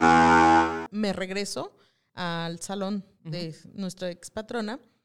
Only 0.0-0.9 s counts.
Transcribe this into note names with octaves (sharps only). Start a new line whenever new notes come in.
E2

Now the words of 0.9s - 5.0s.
Me regreso al salón de nuestra ex patrona